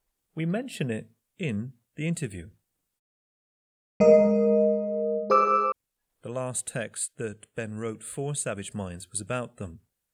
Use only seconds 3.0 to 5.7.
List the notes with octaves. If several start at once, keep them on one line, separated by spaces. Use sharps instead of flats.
G#3 A#4 D#5
G#4 C5 D6 E6